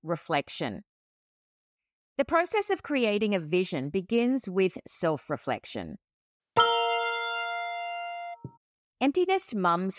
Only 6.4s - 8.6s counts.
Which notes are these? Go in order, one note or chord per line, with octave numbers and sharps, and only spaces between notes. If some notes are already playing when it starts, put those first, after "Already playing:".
A#4 F5 A#5 E6 G7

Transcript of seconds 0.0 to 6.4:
reflection. The process of creating a vision begins with self reflection.